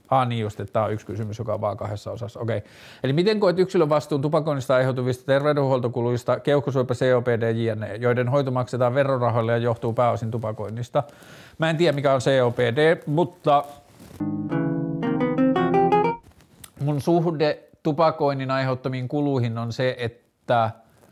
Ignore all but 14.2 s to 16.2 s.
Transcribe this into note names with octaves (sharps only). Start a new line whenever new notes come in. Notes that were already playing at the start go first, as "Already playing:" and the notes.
Already playing: G#2 D#3 D4
D2 C#3 E3
F2 C3 D#3 A#3
B3
C4
E2 C3 F3 F#4
G4
G#4
A#4